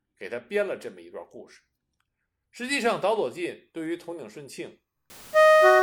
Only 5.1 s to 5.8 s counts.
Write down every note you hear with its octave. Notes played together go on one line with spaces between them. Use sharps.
D#5
F#4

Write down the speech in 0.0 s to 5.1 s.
给他编了这么一段故事。实际上，岛佐进对于统井顺庆